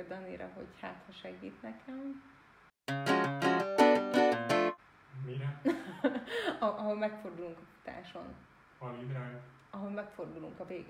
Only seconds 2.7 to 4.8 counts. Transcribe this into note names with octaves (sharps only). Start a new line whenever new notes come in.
C#3
F3 G#3 C#4 F#4
C#3
F3 G#3 C#4 F#4
G3
B3 D4 F#4 A4
G3
B3 D4 F#4 A4
A#2
F3 A3 D4 F4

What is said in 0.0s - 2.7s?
Danira, hogy hát, ha segít nekem.